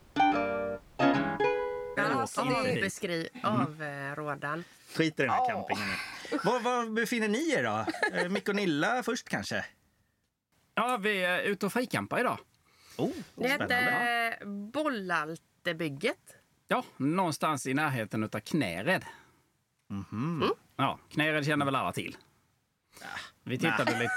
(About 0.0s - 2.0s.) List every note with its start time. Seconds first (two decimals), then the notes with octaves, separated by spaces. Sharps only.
0.16 D4 G5
0.32 G2 A#3 D5
0.99 B3 C#4 E4 F4 D#5 A5
1.14 G2 B2 E3 G#3 C#4
1.40 G#4 B4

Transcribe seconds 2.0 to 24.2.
Ja, Åk alltså, inte det- hit. Beskriv avrådan. Skit i den här Ja. campingen nu. Var, var befinner ni er då? Eh, Mick och Nilla först kanske? Ja, vi är ute och frikampar idag. Oh, Det hette Bollaltebygget. Ja, någonstans i närheten av Knäred. Mhm. Ja, Knäred känner väl alla till? Vi tittade lite...